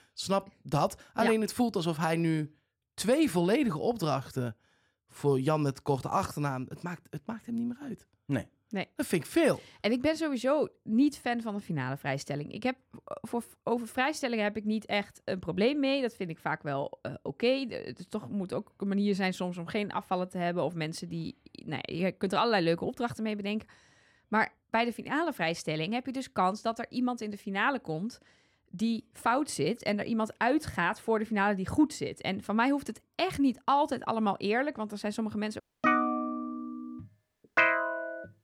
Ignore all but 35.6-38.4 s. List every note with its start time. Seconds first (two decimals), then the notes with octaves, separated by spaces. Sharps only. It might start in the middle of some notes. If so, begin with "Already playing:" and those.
35.84 B3 D#4 D#5 F#5 D6
37.57 E4 C5 D#5 F#6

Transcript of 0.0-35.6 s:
snap dat. Alleen het voelt alsof hij nu twee volledige opdrachten voor Jan met korte achternaam. Het maakt, het maakt hem niet meer uit. Nee. Nee. Dat vind ik veel. En ik ben sowieso niet fan van de finale vrijstelling. Ik heb voor, over vrijstellingen heb ik niet echt een probleem mee. Dat vind ik vaak wel eh, oké. De- Het is toch moet ook een manier zijn soms om geen afvallen te hebben of mensen die. Nee, je kunt er allerlei leuke opdrachten mee bedenken. Maar bij de finale vrijstelling heb je dus kans dat er iemand in de finale komt die fout zit en er iemand uitgaat voor de finale die goed zit. En van mij hoeft het echt niet altijd allemaal eerlijk, want er zijn sommige mensen